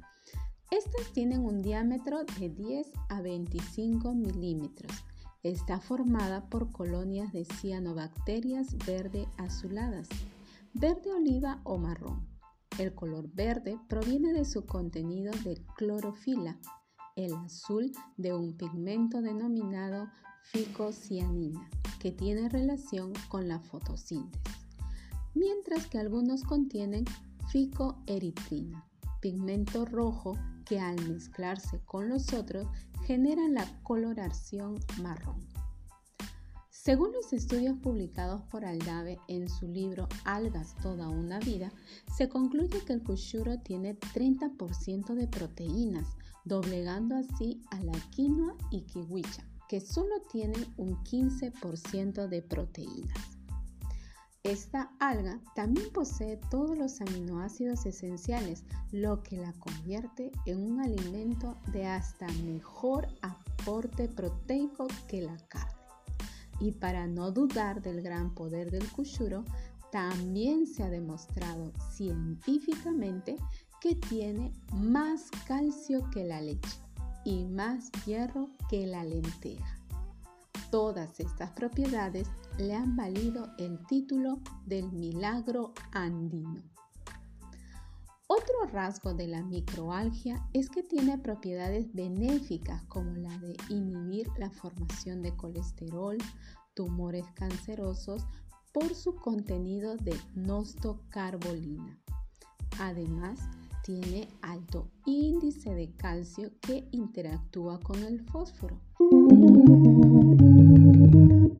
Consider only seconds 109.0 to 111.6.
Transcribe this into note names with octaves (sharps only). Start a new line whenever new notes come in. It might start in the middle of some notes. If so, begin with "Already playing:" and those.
Already playing: F4
C4
G#3 C#4
D#4
C4
C#4
C#3 D#4
A#3
C#3
C#3
G2 C#4
D#3
G2
D#3
G2 D#4
G2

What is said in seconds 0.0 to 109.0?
Estas tienen un diámetro de 10 a 25 milímetros. Está formada por colonias de cianobacterias verde azuladas, verde oliva o marrón. El color verde proviene de su contenido de clorofila, el azul de un pigmento denominado ficocianina, que tiene relación con la fotosíntesis, mientras que algunos contienen ficoeritrina, pigmento rojo que al mezclarse con los otros generan la coloración marrón. Según los estudios publicados por Aldave en su libro Algas toda una vida, se concluye que el kushuro tiene 30% de proteínas, doblegando así a la quinoa y kiwicha, que solo tienen un 15% de proteínas. Esta alga también posee todos los aminoácidos esenciales, lo que la convierte en un alimento de hasta mejor aporte proteico que la carne. Y para no dudar del gran poder del kushuro, también se ha demostrado científicamente que tiene más calcio que la leche y más hierro que la lenteja. Todas estas propiedades le han valido el título del milagro andino. Rasgo de la microalgia es que tiene propiedades benéficas como la de inhibir la formación de colesterol, tumores cancerosos por su contenido de nostocarbolina. Además, tiene alto índice de calcio que interactúa con el fósforo